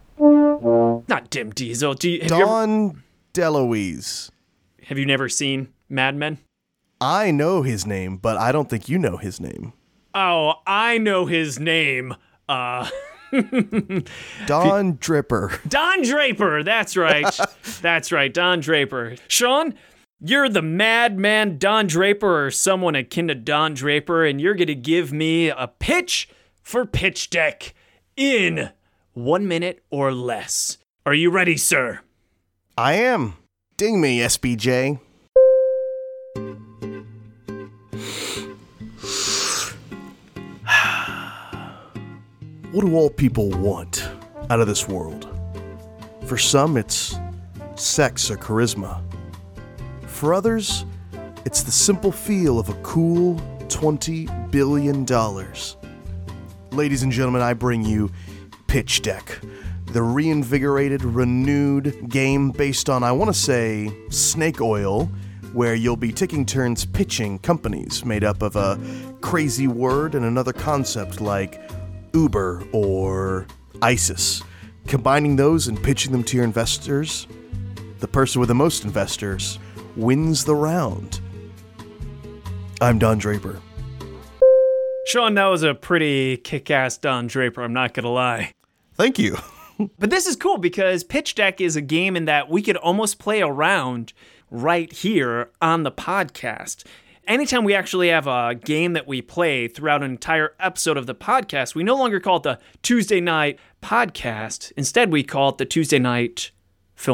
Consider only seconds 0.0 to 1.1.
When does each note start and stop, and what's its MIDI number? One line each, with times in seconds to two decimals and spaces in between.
0.20 0.52 62
0.62 0.91 46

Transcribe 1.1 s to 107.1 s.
not Dim Diesel. Do you, you ever- Don DeLuise. Have you never seen Mad Men? I know his name, but I don't think you know his name. Oh, I know his name. Uh, Don Dripper. Don Draper. That's right. That's right. Don Draper. Sean, you're the madman Don Draper or someone akin to Don Draper, and you're going to give me a pitch for Pitch Deck in one minute or less. Are you ready, sir? I am. Ding me, SBJ. what do all people want out of this world? For some, it's sex or charisma. For others, it's the simple feel of a cool $20 billion. Ladies and gentlemen, I bring you Pitch Deck, the reinvigorated, renewed game based on, I want to say, snake oil, where you'll be taking turns pitching companies made up of a crazy word and another concept like Uber or ISIS. Combining those and pitching them to your investors, the person with the most investors wins the round. I'm Don Draper. Sean, that was a pretty kick ass Don Draper, I'm not gonna lie. Thank you. But this is cool because Pitch Deck is a game in that we could almost play around right here on the podcast. Anytime we actually have a game that we play throughout an entire episode of the podcast, we no longer call it the Tuesday night podcast. Instead, we call it the Tuesday night fill